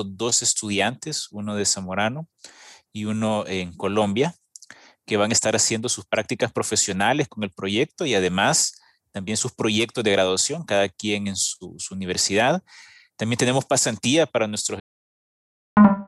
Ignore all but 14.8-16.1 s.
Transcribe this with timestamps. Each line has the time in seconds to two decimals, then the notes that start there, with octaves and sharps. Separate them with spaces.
15.77 G#3
15.85 G3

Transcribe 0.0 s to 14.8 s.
dos estudiantes, uno de Zamorano y uno en Colombia, que van a estar haciendo sus prácticas profesionales con el proyecto y además también sus proyectos de graduación, cada quien en su, universidad. También tenemos pasantía para nuestros